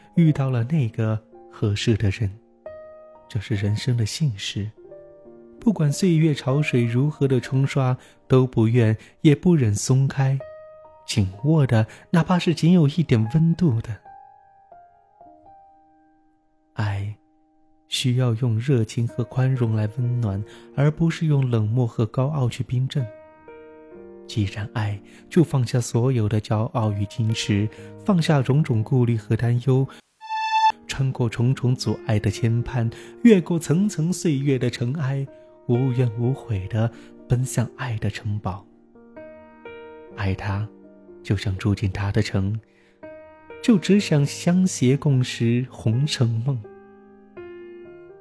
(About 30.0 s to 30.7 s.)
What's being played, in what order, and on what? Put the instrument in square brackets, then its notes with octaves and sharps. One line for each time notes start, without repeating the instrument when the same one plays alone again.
[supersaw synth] A5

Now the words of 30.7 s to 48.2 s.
穿过重重阻碍的牵绊，越过层层岁月的尘埃。无怨无悔的奔向爱的城堡。爱他，就像住进他的城，就只想相携共识红尘梦。